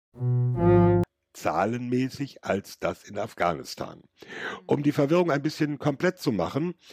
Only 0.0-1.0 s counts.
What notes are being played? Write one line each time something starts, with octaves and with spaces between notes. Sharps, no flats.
B2
G#1 F3